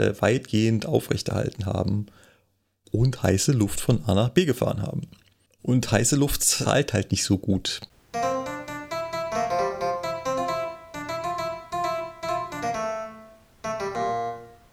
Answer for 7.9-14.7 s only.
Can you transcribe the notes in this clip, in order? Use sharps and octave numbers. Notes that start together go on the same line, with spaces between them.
A#3
C4
D4
D4
E4
E4
A3
A#3
F3
G3
F3
E4
C4
F4
E4
D4
E4
F4
E4
F4
E4
E4
F4
D4
A#3
A3
A3
G3
A#2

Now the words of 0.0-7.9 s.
weitgehend aufrechterhalten haben und heiße Luft von A nach B gefahren haben. Und heiße Luft zahlt halt nicht so gut.